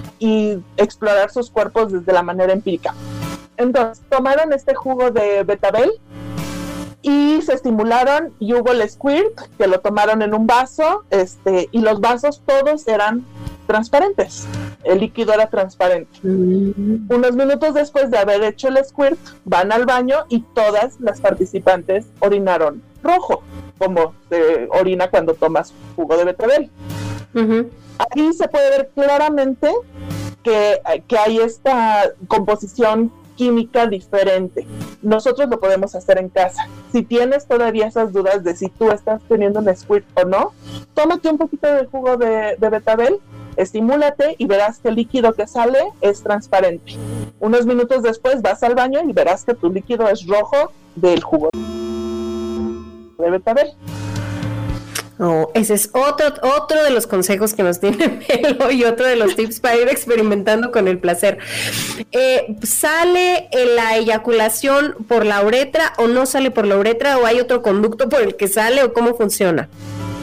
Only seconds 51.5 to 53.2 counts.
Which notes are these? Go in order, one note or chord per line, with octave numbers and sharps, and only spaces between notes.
D#2 A3 F4